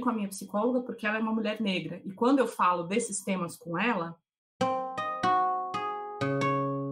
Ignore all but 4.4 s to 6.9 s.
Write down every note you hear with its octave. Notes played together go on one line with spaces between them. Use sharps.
C4
D#5
F#4
G#4
C#3
C#5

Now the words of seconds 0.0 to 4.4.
com a minha psicóloga porque ela é uma mulher negra e quando eu falo desses temas com ela,